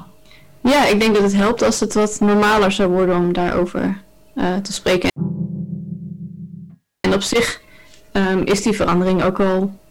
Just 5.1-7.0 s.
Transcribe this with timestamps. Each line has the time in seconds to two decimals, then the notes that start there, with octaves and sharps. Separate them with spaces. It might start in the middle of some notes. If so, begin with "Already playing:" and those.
5.16 G2 C#3 E3 F3 G3